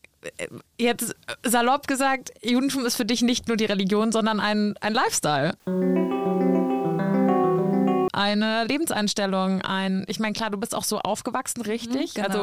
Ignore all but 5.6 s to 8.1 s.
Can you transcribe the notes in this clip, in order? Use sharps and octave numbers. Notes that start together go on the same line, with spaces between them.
F#3
C4
E4
G4
F#3
C4
E4
G4
E3
G3
C4
F#4
E3
G3
C4
F#4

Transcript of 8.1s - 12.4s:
eine Lebenseinstellung, ein, ich meine, klar, du bist auch so aufgewachsen, richtig? Mhm, genau.